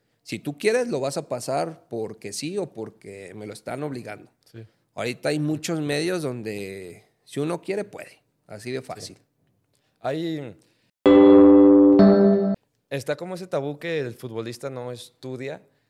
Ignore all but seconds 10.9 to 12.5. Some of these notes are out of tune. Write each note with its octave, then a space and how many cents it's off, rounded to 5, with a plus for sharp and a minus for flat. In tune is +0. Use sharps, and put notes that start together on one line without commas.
D4 +0 G4 +0 B4 +45
G3 +25 E5 +0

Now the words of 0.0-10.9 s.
Si tú quieres, lo vas a pasar porque sí o porque me lo están obligando. Ahorita hay muchos medios donde si uno quiere, puede. Así de fácil. Hay,